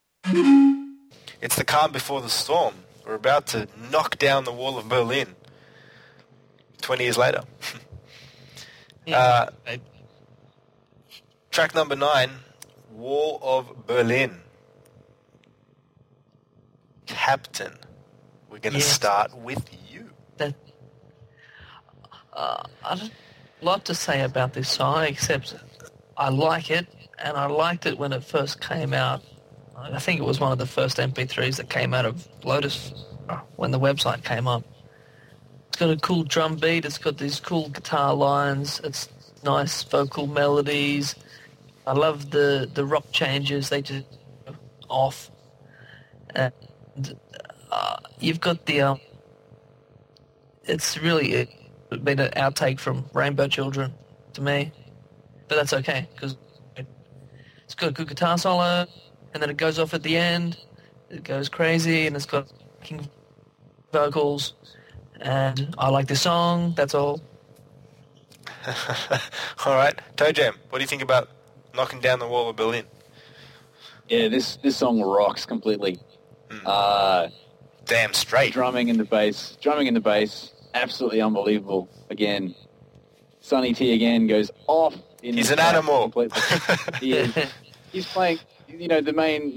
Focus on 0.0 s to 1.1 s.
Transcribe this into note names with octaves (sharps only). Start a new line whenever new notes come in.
F#3
F4
C#4